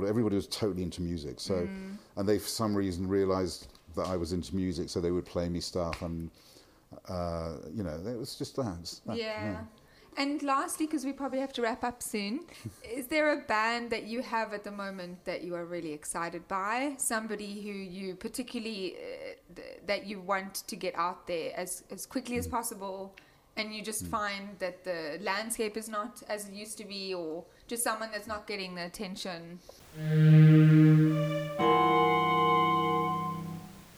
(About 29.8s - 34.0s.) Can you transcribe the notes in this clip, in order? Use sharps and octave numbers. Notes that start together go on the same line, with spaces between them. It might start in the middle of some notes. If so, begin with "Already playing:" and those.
D#3
D5
G2 E3 E4 F4 A#4 F#5 G#5 C6